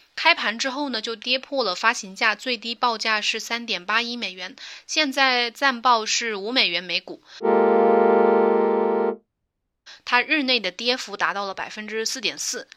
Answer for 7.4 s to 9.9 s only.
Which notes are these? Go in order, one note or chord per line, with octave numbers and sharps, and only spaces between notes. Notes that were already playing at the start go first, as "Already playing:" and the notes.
G#3 A#3 F4 G4 A4 A#4